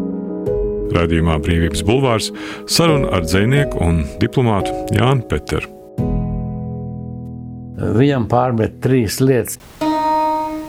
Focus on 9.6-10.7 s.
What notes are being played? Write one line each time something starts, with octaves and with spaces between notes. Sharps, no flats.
D#4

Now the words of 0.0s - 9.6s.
Radījumā Brīvības Bulvārs saruna ar dzinieku un diplomātu Jānu Peteru. Viņam pārmet trīs lietas.